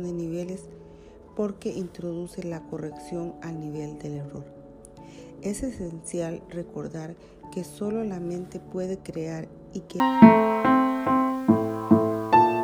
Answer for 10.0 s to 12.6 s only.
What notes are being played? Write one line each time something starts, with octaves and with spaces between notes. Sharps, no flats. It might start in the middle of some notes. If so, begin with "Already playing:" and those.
Already playing: C4 A#5
A3
C4
C4
A2
A2
A#2 A5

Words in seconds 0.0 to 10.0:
de niveles porque introduce la corrección al nivel del error. Es esencial recordar que solo la mente puede crear y que